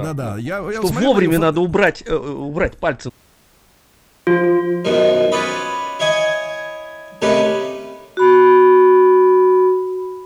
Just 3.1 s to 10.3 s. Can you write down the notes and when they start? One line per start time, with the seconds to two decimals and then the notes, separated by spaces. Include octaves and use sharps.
4.27 F3 F4
4.85 F#2 B2 D#3 F3
5.32 C#4 F4 B4 D5 D#5 B5
6.00 E4 C#5 D#5 G#5
7.22 C3 D#3 A3 C#4 G4 B4
8.17 F#4 B5